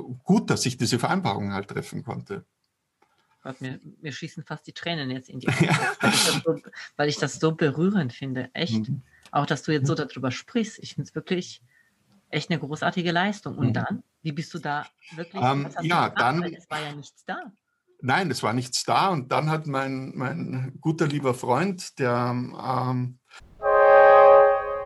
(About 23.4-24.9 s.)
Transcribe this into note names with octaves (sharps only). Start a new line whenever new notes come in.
G#4 C5 C#5 D#5 G5 D#6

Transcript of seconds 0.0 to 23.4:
gut, dass ich diese Vereinbarung halt treffen konnte. Mir, mir schießen fast die Tränen jetzt in die Augen, ja. weil, ich so, weil, ich das so, berührend finde. Echt. Mhm. Auch, dass du jetzt so darüber sprichst. Ich finde es wirklich echt eine großartige Leistung. Und mhm. dann, wie bist du da wirklich? Ähm, ja, dann. es war ja nichts da. Nein, es war nichts da. Und dann hat mein, mein guter lieber Freund, der ähm,